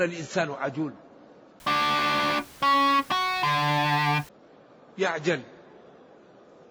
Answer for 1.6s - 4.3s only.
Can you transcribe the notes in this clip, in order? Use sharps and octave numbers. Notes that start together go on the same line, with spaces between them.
D4 F#4
C#4
F#4
D3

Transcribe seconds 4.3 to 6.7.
يعجل